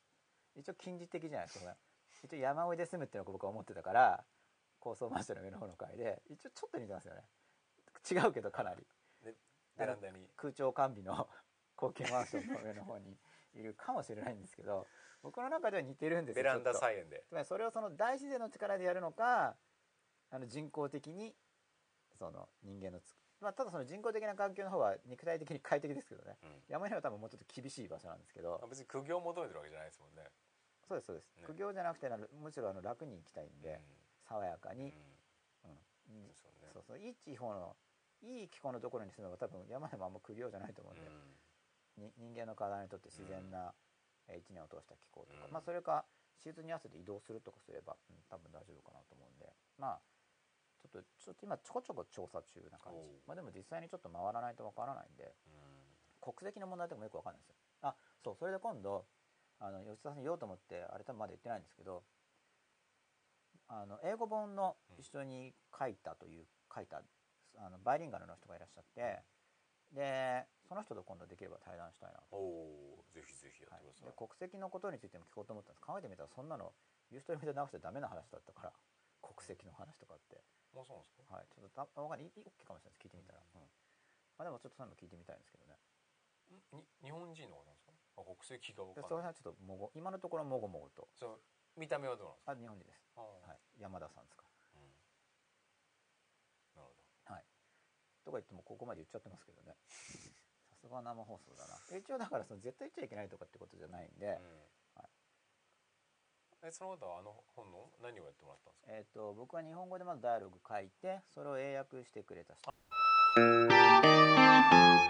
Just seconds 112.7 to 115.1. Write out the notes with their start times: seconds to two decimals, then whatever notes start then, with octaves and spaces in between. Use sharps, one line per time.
112.95 E6
113.37 A#2
113.70 G4 A5 A#5
114.04 D#3 D5 D#5 D6
114.37 C4 A5
114.72 F2 G#5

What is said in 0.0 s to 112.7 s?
一応近似的じゃないですかね一応山上で住むっていうのが僕は思ってたから高層マンションの上の方の階で一応ちょっと似てますよね。違うけどかなり。でベランダに。空調完備の高級マンションの上の方にいるかもしれないんですけど僕の中では似てるんですよベランダ菜園で。つまりそれをその大自然の力でやるのかあの人工的にその人間のつまあ、ただその人工的な環境の方は肉体的に快適ですけどね、うん。山には多分もうちょっと厳しい場所なんですけど、まあ別に苦行を求めてるわけじゃないですもんね。そうですそうです、ね。苦行じゃなくてむしろあの楽に行きたいんで、爽やかに、うん。うん。そうそういい地方のいい気候のところに住めば多分山でもあんま苦行じゃないと思うんで、に人間の体にとって自然なえー一年を通した気候とか、うん。まあそれかシーズンに合わせて移動するとかすれば、うん、多分大丈夫かなと思うんで。まあちょっとちょっと今ちょこちょこ調査中な感じ。まあでも実際にちょっと回らないとわからないんで国籍の問題とかもよくわかんないですよ。あそうそれで今度あの吉田さんに言おうと思ってあれ多分まだ言ってないんですけどあの英語本の一緒に書いたという書いたあのバイリンガルの人がいらっしゃってでその人と今度できれば対談したいなと。おぜひぜひやってください、で国籍のことについても聞こうと思ったんです。考えてみたらそんなのユーストリームで流してダメな話だったから国籍の話とかって。もうそうなんですか？はい。ちょっとたわかんない。いい OK かもしれないです。聞いてみたら、うん。まあ、でもちょっとそういうの聞いてみたいんですけどね。に日本人の方なんですか？あ国籍が分でかんそれはちょっともご今のところもごもごと。そう見た目はどうなんですか？あ日本人です、はい、山田さんですかうんなるはいとか言ってもここまで言っちゃってますけどね。さすが生放送だな。一応だからその絶対言っちゃいけないとかってことじゃないんで、えその方はあの本の何をやってもらったんですか？えっ、と僕は日本語でまずダイアログ書いてそれを英訳してくれた人。